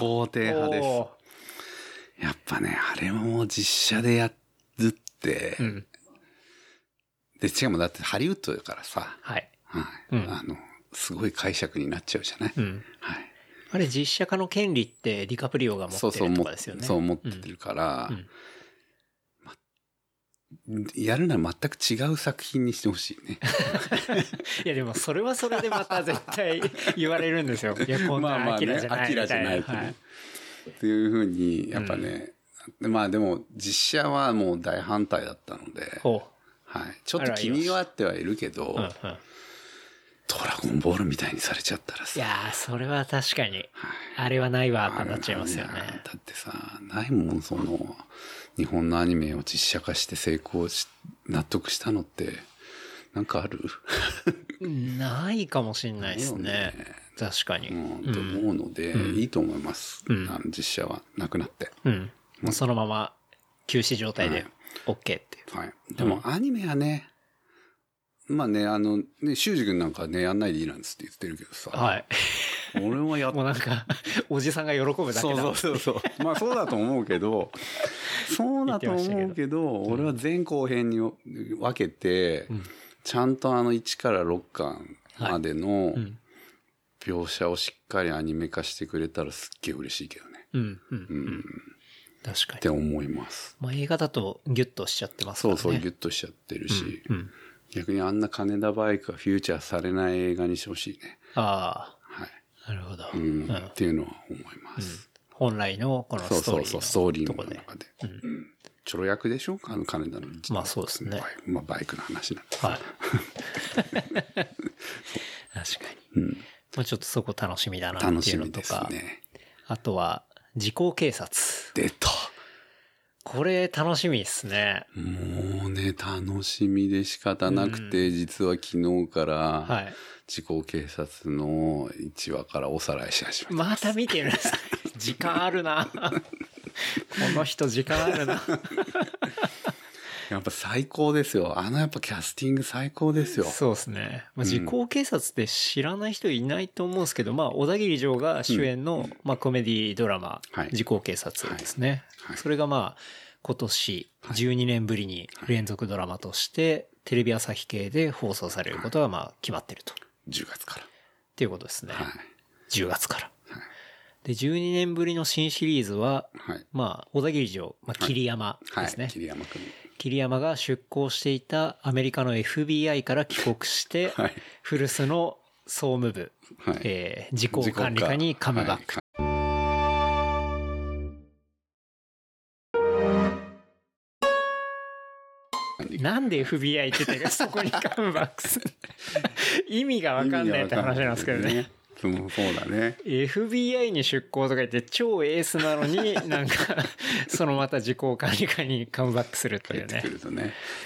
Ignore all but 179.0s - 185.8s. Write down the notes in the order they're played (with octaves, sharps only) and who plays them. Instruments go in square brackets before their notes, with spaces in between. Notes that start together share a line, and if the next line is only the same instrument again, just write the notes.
[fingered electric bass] D2 [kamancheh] D5 [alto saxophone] A5
[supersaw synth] F2 G3 D#5 [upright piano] A#4
[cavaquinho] C#5
C6